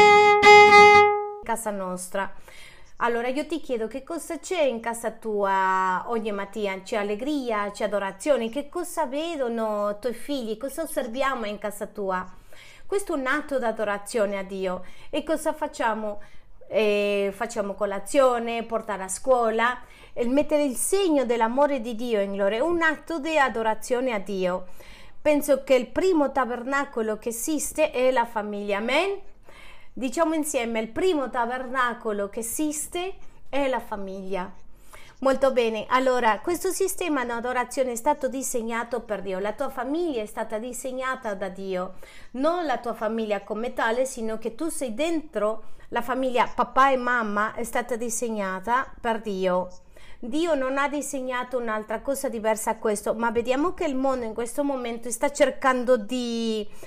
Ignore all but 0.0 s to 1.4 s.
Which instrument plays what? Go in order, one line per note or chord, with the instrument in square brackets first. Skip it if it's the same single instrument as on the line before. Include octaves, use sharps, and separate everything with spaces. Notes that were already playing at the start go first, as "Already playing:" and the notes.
Already playing: [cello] G#4
G#4
G#4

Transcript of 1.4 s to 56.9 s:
casa nostra. Allora io ti chiedo che cosa c'è in casa tua ogni mattina? C'è allegria, c'è adorazione? Che cosa vedono i tuoi figli? Cosa osserviamo in casa tua? Questo è un atto di adorazione a Dio. E cosa facciamo? Eh, facciamo colazione, portare a scuola, mettere il segno dell'amore di Dio in loro è un atto di adorazione a Dio. Penso che il primo tabernacolo che esiste è la famiglia. Amen. Diciamo insieme, il primo tabernacolo che esiste è la famiglia. Molto bene, allora questo sistema di adorazione è stato disegnato per Dio, la tua famiglia è stata disegnata da Dio, non la tua famiglia come tale, sino che tu sei dentro la famiglia papà e mamma è stata disegnata per Dio. Dio non ha disegnato un'altra cosa diversa a questo, ma vediamo che il mondo in questo momento sta cercando di